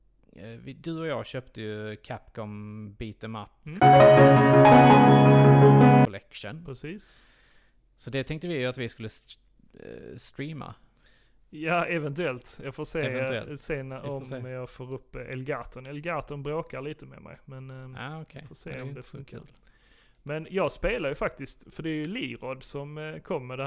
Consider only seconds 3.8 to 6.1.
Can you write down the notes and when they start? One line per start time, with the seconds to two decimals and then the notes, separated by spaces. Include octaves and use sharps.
3.81 C#3 F#5
3.93 C#5
4.00 C#3 D#5
4.17 C#3 C#5
4.36 C#3
4.53 C#3
4.65 G#5
4.71 B3 F#5
4.90 G#3 G#5
5.07 C#3
5.25 C#3
5.44 C#3
5.62 G#3
5.81 B3